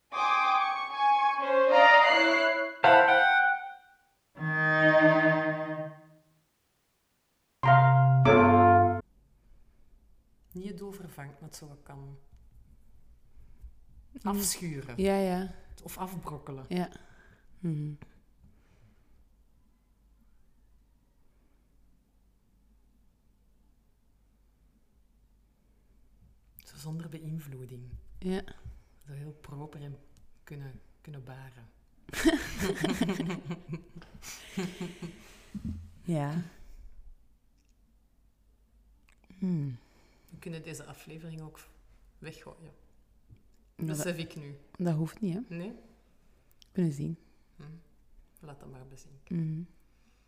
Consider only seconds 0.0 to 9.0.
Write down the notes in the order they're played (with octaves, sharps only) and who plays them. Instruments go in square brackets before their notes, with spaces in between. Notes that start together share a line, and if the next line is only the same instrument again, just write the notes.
[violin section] G5 G#5 C6 D6 D#6
C#6
G#5 C#6
C#4 C5
D5 D#5 F5 A#5
E4 C#5 F#6 C7
[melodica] E4 F#5 B5 [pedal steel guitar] C5 F5 A5
[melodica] F#5 [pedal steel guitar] G5
[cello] D#3 D#4
[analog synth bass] C3 [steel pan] F5 A#5 C6
[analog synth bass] G2 [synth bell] B3 [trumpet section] F4 [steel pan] A4 C#5 D6